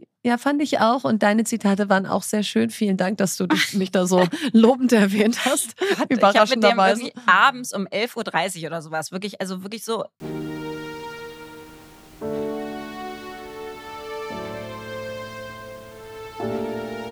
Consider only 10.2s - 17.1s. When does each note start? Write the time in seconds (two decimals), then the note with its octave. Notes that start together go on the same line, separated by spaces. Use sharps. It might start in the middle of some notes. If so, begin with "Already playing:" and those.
Already playing: D#3 F#3 A#3 D#4 G4 A#4
12.20 D3 A3 D4 F#4
13.26 A4
13.78 D5
14.30 A2 F#3 A3 C5
15.87 A4
16.40 A#2 A3 D4 G4 A#4